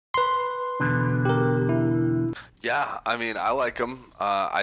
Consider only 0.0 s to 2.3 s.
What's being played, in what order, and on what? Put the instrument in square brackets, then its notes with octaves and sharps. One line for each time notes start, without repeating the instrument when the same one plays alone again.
[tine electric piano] B4 C6
[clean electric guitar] E2 B2 D3
[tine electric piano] G4 A#4
E4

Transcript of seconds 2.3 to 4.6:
yeah, I mean, I like them. Uh, I